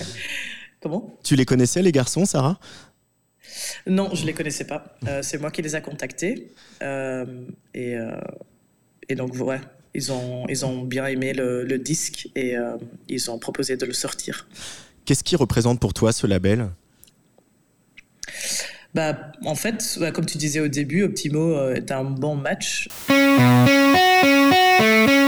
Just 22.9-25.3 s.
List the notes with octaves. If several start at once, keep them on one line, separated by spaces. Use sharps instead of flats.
C#4
B2
C#4
F#4
C#4
F#4
A3
C#4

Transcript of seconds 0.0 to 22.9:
Comment? Tu les connaissais, les garçons, Sarah? Non, je les connaissais pas. Euh, c'est moi qui les a contactés. Euh, et, euh, et donc, ouais, ils ont, ils ont bien aimé le, le disque et ils ont proposé de le sortir. Qu'est-ce qui représente pour toi ce label? Bah, en fait, bah, comme tu disais au début, Optimo euh, est un bon match